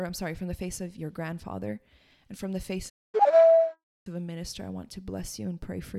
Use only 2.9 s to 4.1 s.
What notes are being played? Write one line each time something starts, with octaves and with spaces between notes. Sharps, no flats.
A4
G#5
D5
E5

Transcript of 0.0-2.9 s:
I'm sorry, from the face of your grandfather, and from the face